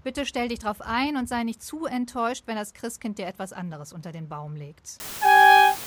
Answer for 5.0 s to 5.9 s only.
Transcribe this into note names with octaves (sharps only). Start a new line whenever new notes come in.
G4 G5 G#5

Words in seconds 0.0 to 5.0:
Bitte stell dich drauf ein und sei nicht zu enttäuscht, wenn das Christkind dir etwas anderes unter den Baum legt.